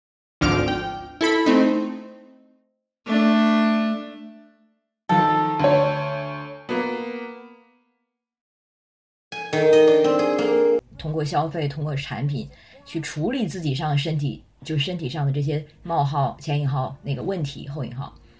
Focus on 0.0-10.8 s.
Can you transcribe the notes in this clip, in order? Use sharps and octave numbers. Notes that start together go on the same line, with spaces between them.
G#1 D2 D3 F3 D6 F6
G5
E4 A4 B5
A3 C4 D#4
A3 D4
D#3 F3 A4
D2 C#5
A#3 B3
G#5
D#3
D#5
D4
C4
G#4
A#3